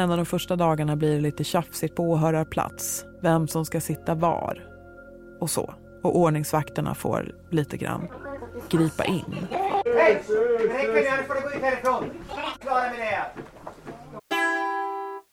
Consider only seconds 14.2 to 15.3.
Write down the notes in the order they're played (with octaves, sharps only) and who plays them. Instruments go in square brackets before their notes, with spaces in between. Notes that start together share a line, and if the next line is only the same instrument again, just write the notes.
[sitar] E4 G4